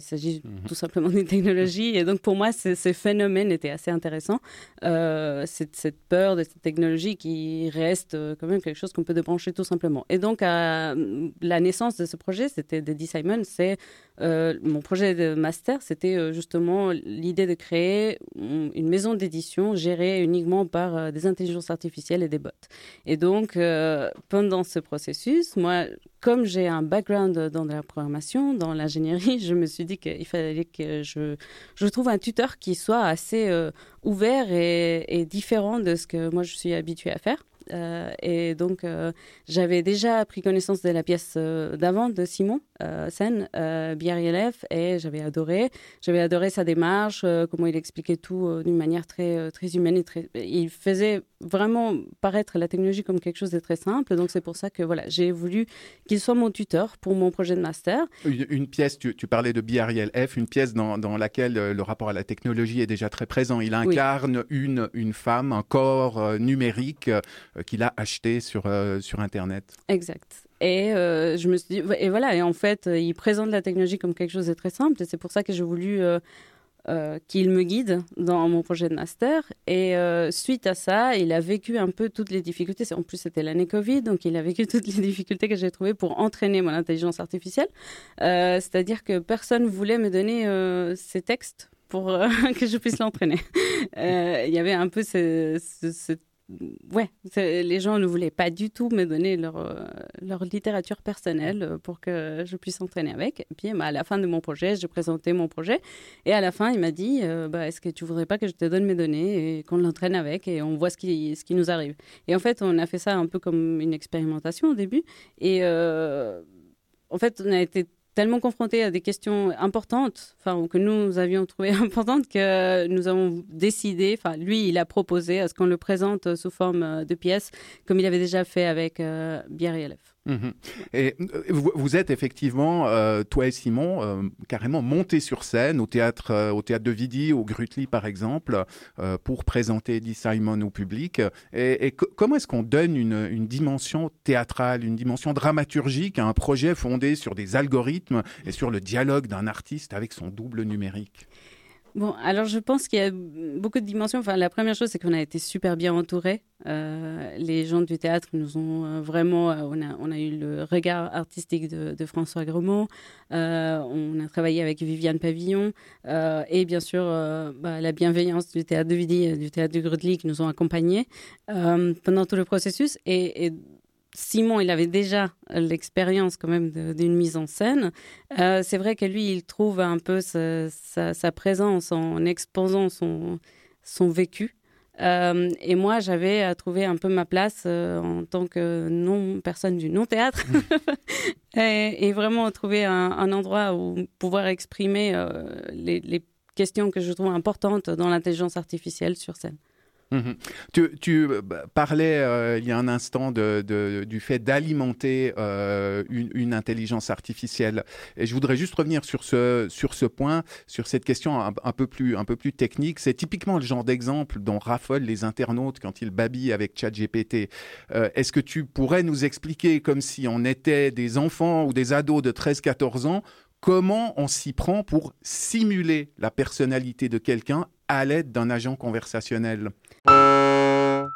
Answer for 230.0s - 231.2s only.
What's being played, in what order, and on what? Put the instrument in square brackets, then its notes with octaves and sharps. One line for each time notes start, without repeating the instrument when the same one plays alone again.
[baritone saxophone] C#3 [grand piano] E6